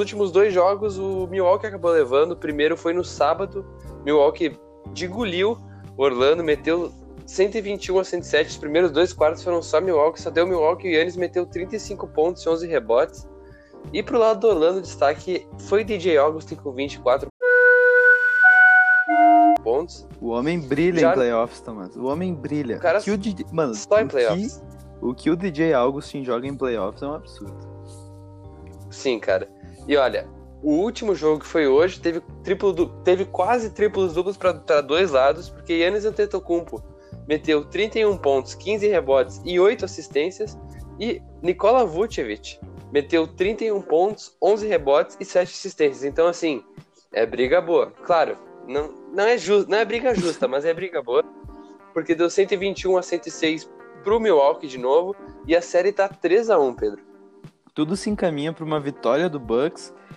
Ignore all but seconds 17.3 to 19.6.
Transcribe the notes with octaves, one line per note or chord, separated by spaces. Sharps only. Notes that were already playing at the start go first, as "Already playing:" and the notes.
B4 F#6
F#5
D#4 F5